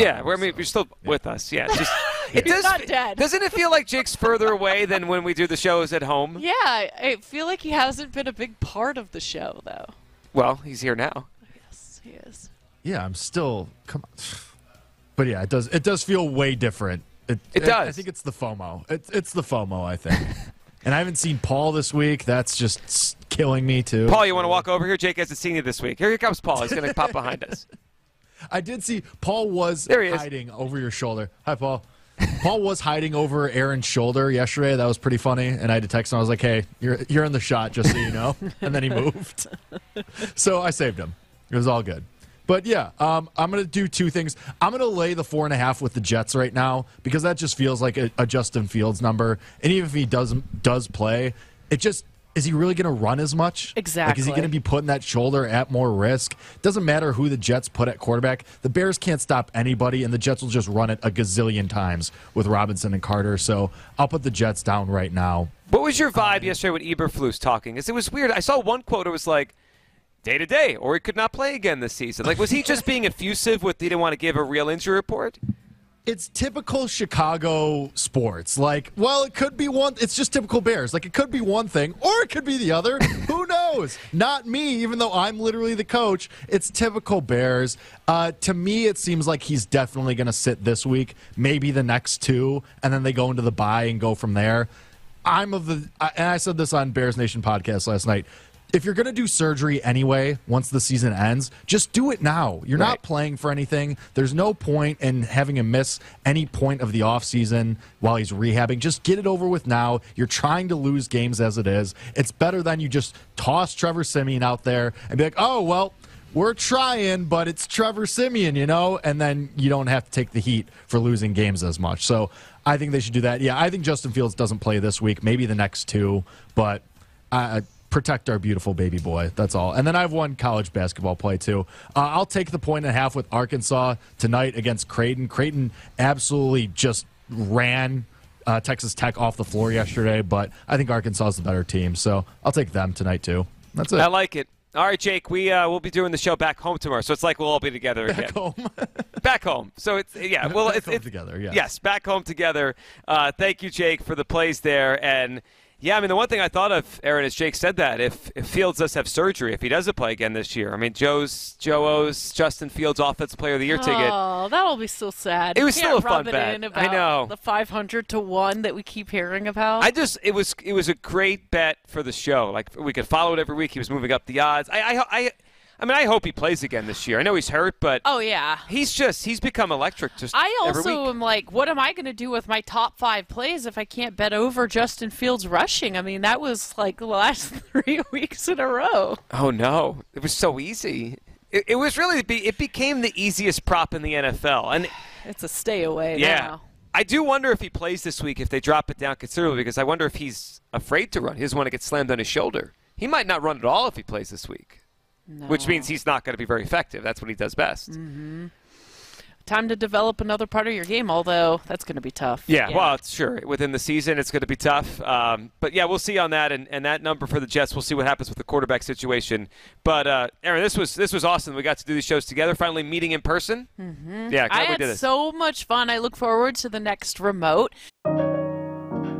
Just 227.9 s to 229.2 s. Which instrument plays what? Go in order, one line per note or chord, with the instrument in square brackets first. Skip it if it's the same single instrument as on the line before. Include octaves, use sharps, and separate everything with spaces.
[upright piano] F#2 D#3 F#3 D#5
C#5
C#5
F#2 D#3 A#3